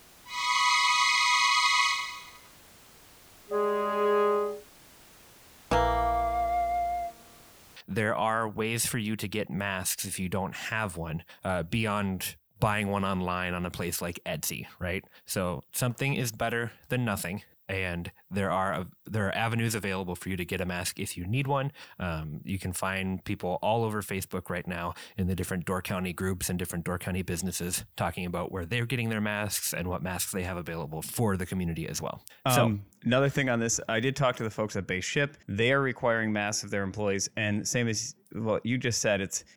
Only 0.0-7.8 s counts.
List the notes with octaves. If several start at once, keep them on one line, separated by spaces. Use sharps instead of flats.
B5 C#6 D#6 C7
G3 G#3 G#4
A#1 E3 A#3 F5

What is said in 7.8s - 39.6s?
There are ways for you to get masks if you don't have one uh, beyond buying one online on a place like Etsy, right? So something is better than nothing and there are there are avenues available for you to get a mask if you need one. Um, you can find people all over Facebook right now in the different Door County groups and different Door County businesses talking about where they're getting their masks and what masks they have available for the community as well. Um, so another thing on this, I did talk to the folks at Bay Ship. They are requiring masks of their employees, and same as what you just said, it's